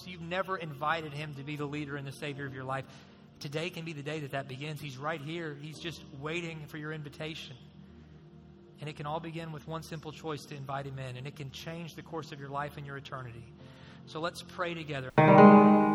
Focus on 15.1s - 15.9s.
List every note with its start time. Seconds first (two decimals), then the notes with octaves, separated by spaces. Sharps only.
15.18 D#3
15.28 G3
15.38 G#3